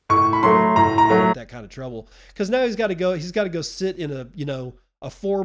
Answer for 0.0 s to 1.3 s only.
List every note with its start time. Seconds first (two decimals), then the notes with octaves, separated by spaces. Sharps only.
0.09 A2 C#6
0.33 B5
0.43 F#3 A3 C6
0.76 A2 A#5
0.98 A#5
1.09 F#3 A3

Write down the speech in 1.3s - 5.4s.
that kind of trouble. Because now he's got to go, he's got to go sit in a, you know, a four